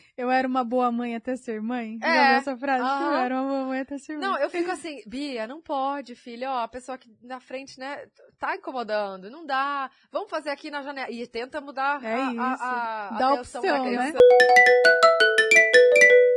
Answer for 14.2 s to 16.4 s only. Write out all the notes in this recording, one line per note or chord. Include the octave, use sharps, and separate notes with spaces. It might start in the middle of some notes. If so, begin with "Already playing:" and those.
Already playing: B4
F#5
A6
F#5
B6
B4 A6
E5 F#6
E5 E6
A4 F#6
A4 A6
D7
E5 B6
B4 A6
D5 D7
B6
B4